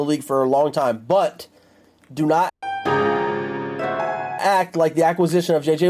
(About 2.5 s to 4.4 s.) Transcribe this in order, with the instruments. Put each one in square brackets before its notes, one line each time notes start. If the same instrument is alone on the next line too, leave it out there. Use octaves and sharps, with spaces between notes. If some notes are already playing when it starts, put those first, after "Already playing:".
[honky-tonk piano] G5
[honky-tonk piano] G#1 C#3 A#5 [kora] F3 G4 G#4
[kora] F#4 C5 E5
[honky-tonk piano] G#5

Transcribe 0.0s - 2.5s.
the league for a long time, but do not